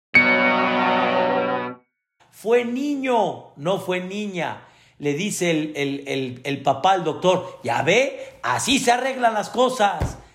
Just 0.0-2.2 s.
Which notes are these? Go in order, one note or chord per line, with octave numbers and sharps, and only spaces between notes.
G2 B2 F#3 C#7